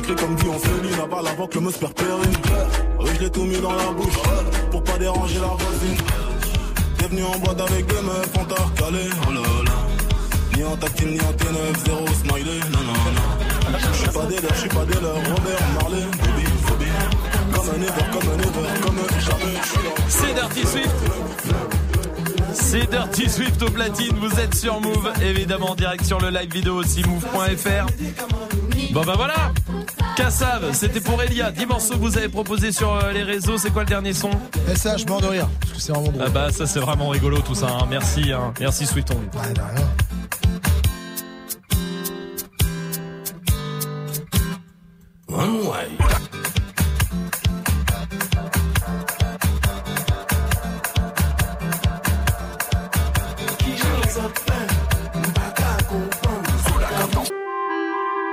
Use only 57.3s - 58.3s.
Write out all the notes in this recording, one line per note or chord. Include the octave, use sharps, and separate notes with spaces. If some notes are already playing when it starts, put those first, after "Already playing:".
Already playing: G4
F4
E4
F4
E4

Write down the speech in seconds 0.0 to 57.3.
crie comme dit on Aval avant que le mousse perd périne. Oui, je l'ai tout mis dans la bouche pour pas déranger la voisine. T'es venu en boîte avec des meufs, on t'a recalé, oh là là. Ni en tactile, ni en T9, zéro smiley, non, non, non. J'suis pas des leurs, j'suis pas des leurs, Robert Marley, Bobby, Bobby. Comme un ever, comme un ever, comme un jamais. C'est Dirty Swift. C'est Dirty Swift au platine, vous êtes sur Move, évidemment en direct sur le live vidéo aussi move.fr. Bon bah voilà Kassav, c'était pour Elia. 10 morceaux que vous avez proposés sur euh, les réseaux. C'est quoi le dernier son? SH, mort de rire. Parce que c'est vraiment drôle. Ah bah ça c'est vraiment rigolo tout ça. hein. Merci, hein. merci Sweeton. Ouais, de rien. One way.